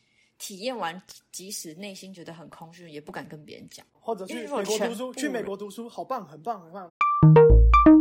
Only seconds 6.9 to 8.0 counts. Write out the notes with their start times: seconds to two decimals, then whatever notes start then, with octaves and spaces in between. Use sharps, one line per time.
7.01 D6
7.23 D#3
7.36 A#4
7.50 A1
7.74 D6
7.86 D#4